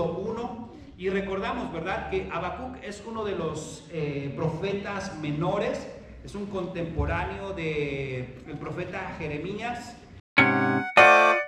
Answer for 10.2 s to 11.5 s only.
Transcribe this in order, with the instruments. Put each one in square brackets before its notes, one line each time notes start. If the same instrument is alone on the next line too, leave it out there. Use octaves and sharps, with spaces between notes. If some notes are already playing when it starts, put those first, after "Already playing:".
[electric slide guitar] G#2 C3 C#4 [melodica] F#5 [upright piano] C#7
[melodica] A3 C5 D6 [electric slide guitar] F4 D#5 [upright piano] D5 F#5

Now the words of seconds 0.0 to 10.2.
1 y recordamos, ¿verdad? Que Habacuc es uno de los eh, profetas menores, es un contemporáneo del el profeta Jeremías.